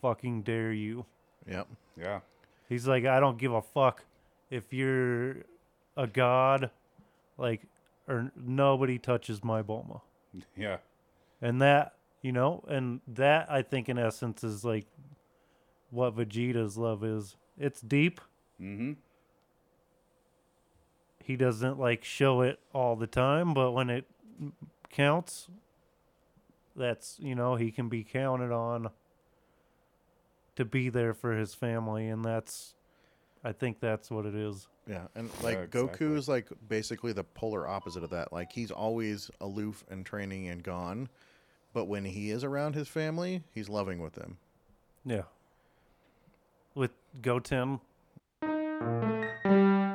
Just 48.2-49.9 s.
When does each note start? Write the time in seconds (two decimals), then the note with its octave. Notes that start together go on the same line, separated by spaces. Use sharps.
48.42 D#4
48.81 A#2
49.02 A3
49.23 A#6
49.45 G3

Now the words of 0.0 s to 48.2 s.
fucking dare you? Yep. Yeah. He's like, I don't give a fuck if you're a god, like, or nobody touches my Bulma. Yeah. And that, you know, and that I think in essence is like what Vegeta's love is. It's deep. Mm-hmm. He doesn't like show it all the time, but when it counts, that's, you know, he can be counted on to be there for his family. And that's, I think that's what it is. Yeah, and like exactly. Goku is like basically the polar opposite of that. Like he's always aloof and training and gone, but when he is around his family, he's loving with them. Yeah. With Goten